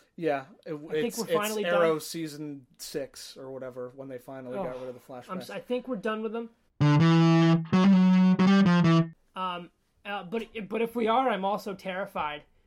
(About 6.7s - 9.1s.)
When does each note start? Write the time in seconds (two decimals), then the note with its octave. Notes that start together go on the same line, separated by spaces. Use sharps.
6.81 D3
7.00 E3
7.73 F#3
7.84 G3
7.93 F#3
8.40 F#3
8.47 G3
8.66 F3
8.84 E3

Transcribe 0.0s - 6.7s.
Yeah, it, it's, we're finally it's Arrow done. season six or whatever when they finally got rid of the flashbacks. I'm, I think we're done with them.